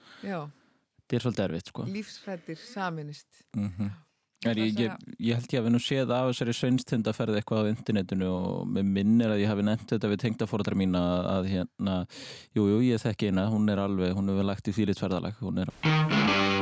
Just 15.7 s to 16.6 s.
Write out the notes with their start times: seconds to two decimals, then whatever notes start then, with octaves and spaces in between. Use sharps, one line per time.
15.85 D#3
16.10 D2 G#3
16.26 G2 D4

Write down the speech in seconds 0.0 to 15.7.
Já, þetta er svolítið erfitt, sko. lífsrættir saminist. Mm Er, ég, ég, ég held ég að við nú séð af þessari sveinstindaferð eitthvað á internetinu og með minnir að ég hafi nefnt þetta við tengdafórdra mín að, að hérna, jú, jú, ég þekki eina, hún er alveg, hún hefur lagt í þýlitferðalag, hún er